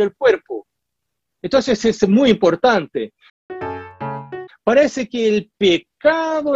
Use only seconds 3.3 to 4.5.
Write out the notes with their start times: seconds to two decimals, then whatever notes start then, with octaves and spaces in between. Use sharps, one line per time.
3.50 F#4
3.61 F#2 A4
4.00 C#3 A3 C#4
4.32 F#4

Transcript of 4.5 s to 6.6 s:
Parece que el pecado